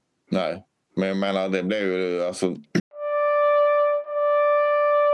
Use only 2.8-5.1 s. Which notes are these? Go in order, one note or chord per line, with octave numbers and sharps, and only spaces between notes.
D5
D5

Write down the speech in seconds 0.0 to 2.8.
Nej, men jag menar det blir ju alltså